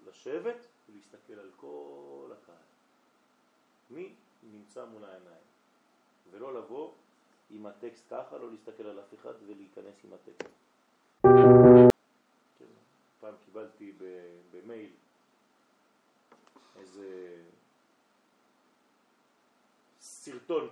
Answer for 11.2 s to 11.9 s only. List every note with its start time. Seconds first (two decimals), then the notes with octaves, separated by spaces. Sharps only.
11.24 B2 G4
11.44 B2
11.63 B2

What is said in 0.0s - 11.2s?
לשבת ולהסתכל על כל הקהל. מי נמצא מול העיניים, ולא לבוא עם הטקסט ככה, לא להסתכל על אף אחד ולהיכנס עם הטקסט.